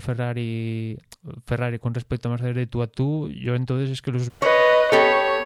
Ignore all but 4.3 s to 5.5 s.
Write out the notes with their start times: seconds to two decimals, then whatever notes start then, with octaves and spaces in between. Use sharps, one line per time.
4.42 B4 C#5 D#5
4.92 B3 G4 A4 C#5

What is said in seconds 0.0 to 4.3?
Ferrari Ferrari con respecto a Mercedes de tú a tú yo entonces es que los